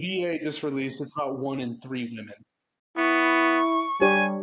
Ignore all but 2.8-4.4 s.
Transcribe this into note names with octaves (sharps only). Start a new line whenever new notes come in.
B3 E4 C#6
G3 D4 G4 C#5 G#5